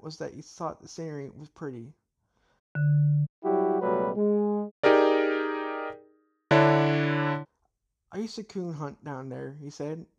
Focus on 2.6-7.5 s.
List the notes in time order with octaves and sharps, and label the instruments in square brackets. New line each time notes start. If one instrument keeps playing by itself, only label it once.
[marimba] D3
[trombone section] F#3 G3 E4 F#4 G4
C#2 B2 F#3 G3 A3 B4
G#3
[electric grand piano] D#4 G4 G#4 A#4 D5
D3 D4 E4 C#5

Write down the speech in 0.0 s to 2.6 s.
was that he thought the scenery was pretty.